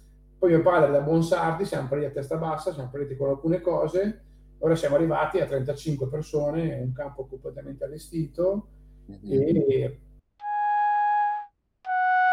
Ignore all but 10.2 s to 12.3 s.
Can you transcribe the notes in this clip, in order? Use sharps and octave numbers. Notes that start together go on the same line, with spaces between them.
G#5
F#5